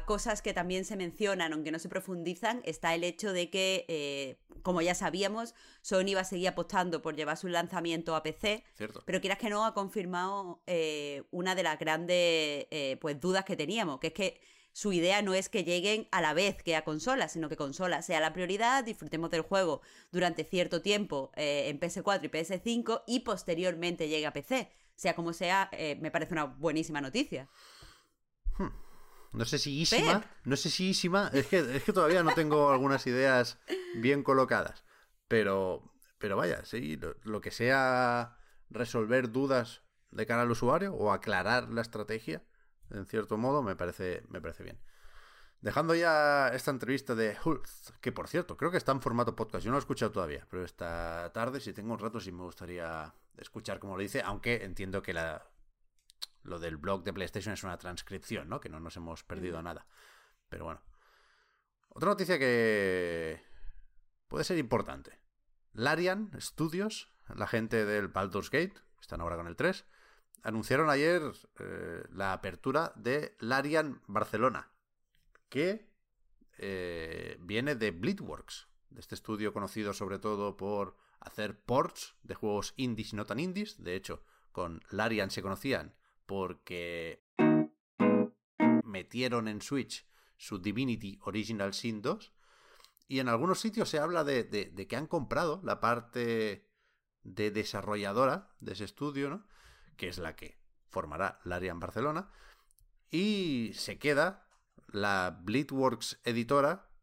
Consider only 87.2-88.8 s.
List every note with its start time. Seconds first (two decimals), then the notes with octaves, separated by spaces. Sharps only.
87.39 D#3 A#3 D#4 F#4
88.00 A#2 G#3 B3 D#4
88.60 B2 A#3 D#4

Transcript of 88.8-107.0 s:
metieron en Switch su Divinity Original Sin 2. Y en algunos sitios se habla de, que han comprado la parte de desarrolladora de ese estudio, ¿no? Que es la que formará Larian Barcelona. Y se queda la Bleedworks editora